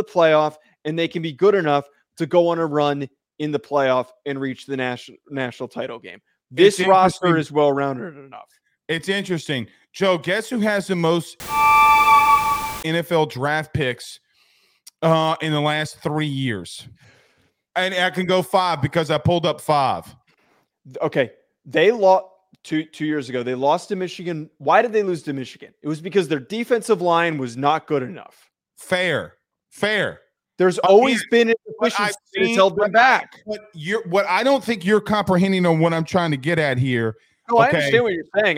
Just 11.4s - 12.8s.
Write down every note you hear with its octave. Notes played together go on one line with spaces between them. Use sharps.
A5 D6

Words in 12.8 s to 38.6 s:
NFL draft picks uh, in the last three years? And I can go five because I pulled up five. Okay, they lost two two years ago. They lost to Michigan. Why did they lose to Michigan? It was because their defensive line was not good enough. Fair, fair. There's always been an But efficiency that's held them back. But you're what I don't think you're comprehending on what I'm trying to get at here. No, I understand what you're saying.